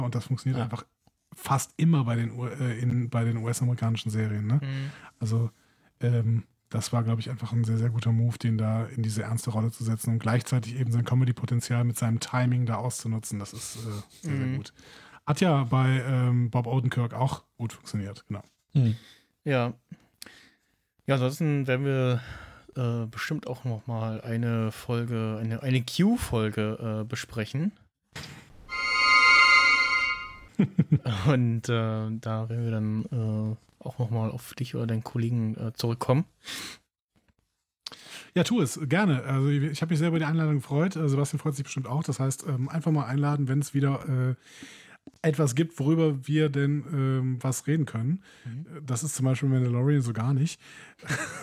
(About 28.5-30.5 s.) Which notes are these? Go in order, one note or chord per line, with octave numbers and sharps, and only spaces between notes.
C6 D#6 F6 C7 C#7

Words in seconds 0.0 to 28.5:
und das funktioniert Ja. einfach fast immer bei den, U- äh, in, bei den US-amerikanischen Serien. Ne? Mhm. Also ähm, das war, glaube ich, einfach ein sehr, sehr guter Move, den da in diese ernste Rolle zu setzen und gleichzeitig eben sein Comedy-Potenzial mit seinem Timing da auszunutzen. Das ist äh, sehr, sehr Mhm. gut. Hat ja bei ähm, Bob Odenkirk auch gut funktioniert, genau. Hm. Ja. Ja, ansonsten werden wir äh, bestimmt auch noch mal eine Folge, eine, eine Q-Folge äh, besprechen.